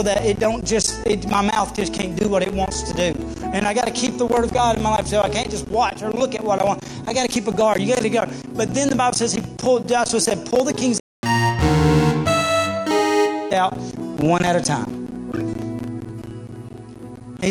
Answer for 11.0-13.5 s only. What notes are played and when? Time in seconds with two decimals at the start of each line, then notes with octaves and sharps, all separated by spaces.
11.23 A#2 A#5
11.59 D#2 D3 D#3
12.25 G2 E5 E6
12.86 D#4 G#4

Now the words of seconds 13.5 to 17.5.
out one at a time." He